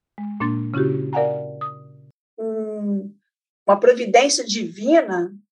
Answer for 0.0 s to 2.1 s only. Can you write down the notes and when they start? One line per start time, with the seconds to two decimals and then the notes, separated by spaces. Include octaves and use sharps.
0.18 G#3
0.40 A#2 A#3 D4 C6 A6
0.74 C#3 C#4 E4 F#4 G4
1.13 A#4 D5 F5 F#5 G#5 A#5
1.61 D#6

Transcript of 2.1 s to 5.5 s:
um, uma providência divina,